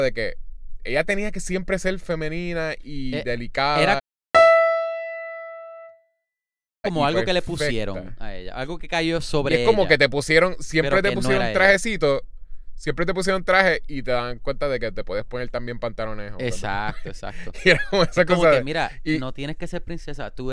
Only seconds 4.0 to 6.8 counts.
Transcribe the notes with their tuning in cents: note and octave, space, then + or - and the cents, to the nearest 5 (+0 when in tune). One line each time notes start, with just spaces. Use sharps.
E5 +0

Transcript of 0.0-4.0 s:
de que ella tenía que siempre ser femenina y Eh, delicada. Era